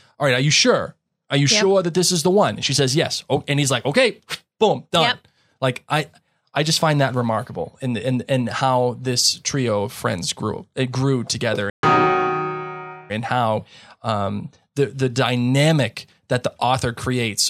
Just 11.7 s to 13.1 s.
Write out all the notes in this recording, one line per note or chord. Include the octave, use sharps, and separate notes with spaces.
D#3 F#3